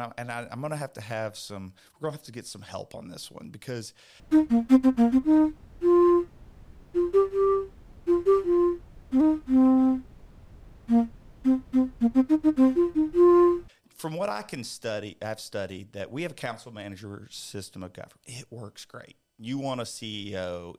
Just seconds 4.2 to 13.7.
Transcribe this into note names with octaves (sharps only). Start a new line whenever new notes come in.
D#4
A#3
C4
C4
A#3
C4
D#4
F4
F4
G4
G4
F4
G4
F4
C4
D#4
C4
A#3
C4
C4
A#3
C4
D#4
D#4
C4
F4
D#4
F4